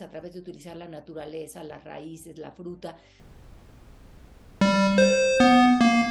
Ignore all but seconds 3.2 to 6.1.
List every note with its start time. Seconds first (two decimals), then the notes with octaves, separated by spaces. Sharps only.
4.61 G3
4.98 C5
5.40 B3
5.81 A#3